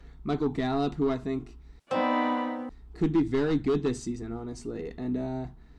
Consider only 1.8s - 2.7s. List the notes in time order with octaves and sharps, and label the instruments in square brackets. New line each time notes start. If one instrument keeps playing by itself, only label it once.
[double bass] B3 [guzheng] C4 [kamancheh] D#4 F#5 [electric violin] D5 B5